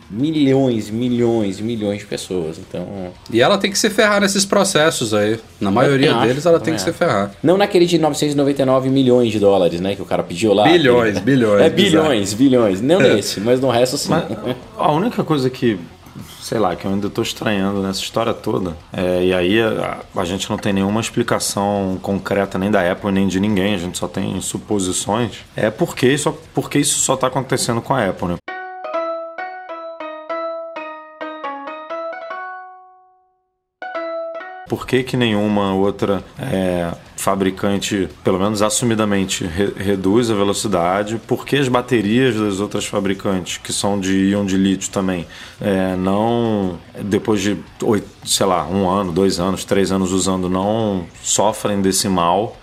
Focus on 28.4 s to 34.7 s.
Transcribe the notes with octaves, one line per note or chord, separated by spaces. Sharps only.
F#4 F#5
D#5
E4 E5
F#4 F#5
E4 E5
D#4 D#5
E4 E5
D#4 D#5
D#4 D#5
C#4 C#5
D#4 D#5
E4 E5
F#5
E5
F#4 F#5
F#5
E4 E5
E5
F#4 F#5